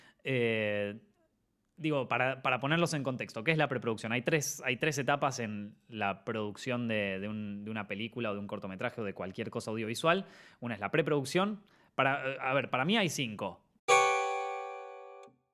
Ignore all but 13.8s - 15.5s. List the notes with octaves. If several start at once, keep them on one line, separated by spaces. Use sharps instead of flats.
G4 B4 C#5 F#5 G5 A5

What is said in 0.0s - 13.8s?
Eh, digo, para, para ponerlos en contexto, ¿qué es la preproducción? Hay tres, hay tres etapas en la producción de, de un- de una película o de un cortometraje o de cualquier cosa audiovisual. Una es la preproducción. Para, a ver, para mí hay cinco.